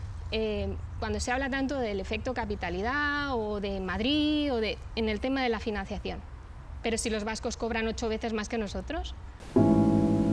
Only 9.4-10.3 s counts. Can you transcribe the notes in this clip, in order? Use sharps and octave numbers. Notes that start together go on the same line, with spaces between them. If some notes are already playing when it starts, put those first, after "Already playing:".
A1 G#2 E3 C#4 E4